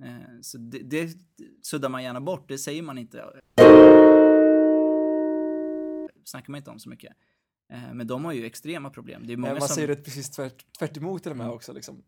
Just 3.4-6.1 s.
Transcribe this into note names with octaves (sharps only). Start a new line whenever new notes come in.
D#4 F#4 A4 A#4 C5 D#5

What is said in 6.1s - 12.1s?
snackar man inte om så mycket. Eh, men de har ju extrema problem. Det är många man som... säger det precis tvärt, tvärt emot det med också liksom.